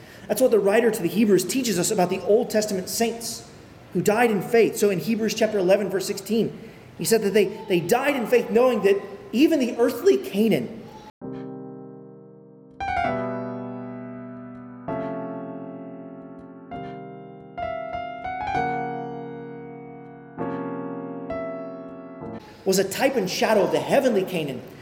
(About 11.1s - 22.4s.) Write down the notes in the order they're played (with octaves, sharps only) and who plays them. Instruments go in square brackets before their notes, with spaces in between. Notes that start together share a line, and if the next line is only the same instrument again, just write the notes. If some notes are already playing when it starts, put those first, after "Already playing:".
[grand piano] C3 D#3 G3 C4
G5
F#5
F5
B2 G3 B3 E5
C3 F3 A3 C#4 E5
C3 D#3 G3 C4 F5
F5
E5
F5
F#5
G#5
G5
C#3 F3 A#3 F#5
C3 F3 A#3 C#4
E5
A2 F3 A#3 C#4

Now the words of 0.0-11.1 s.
That's what the writer to the Hebrews teaches us about the Old Testament saints who died in faith. So in Hebrews chapter 11, verse 16, he said that they, they died in faith knowing that even the earthly Canaan